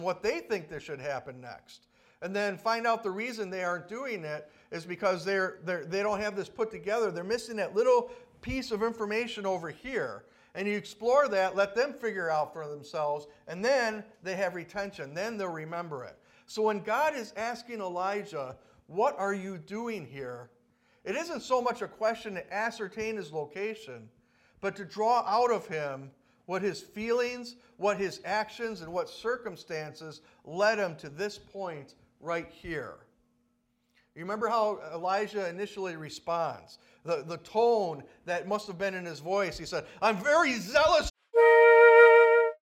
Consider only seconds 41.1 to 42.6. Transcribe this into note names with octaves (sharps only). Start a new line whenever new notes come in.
A#4 D#5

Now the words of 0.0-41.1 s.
what they think that should happen next and then find out the reason they aren't doing it is because they're, they're, they don't have this put together. They're missing that little piece of information over here. And you explore that, let them figure out for themselves, and then they have retention. Then they'll remember it. So when God is asking Elijah, What are you doing here? It isn't so much a question to ascertain his location, but to draw out of him what his feelings, what his actions, and what circumstances led him to this point right here. You remember how Elijah initially responds? The, the tone that must have been in his voice. He said, I'm very zealous